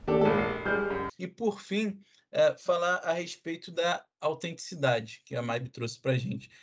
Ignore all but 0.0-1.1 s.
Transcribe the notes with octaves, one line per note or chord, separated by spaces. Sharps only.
D#2 D4 G4 A4
A#1 G#2 A4
C7
G3 G#3 F6 G6
F#2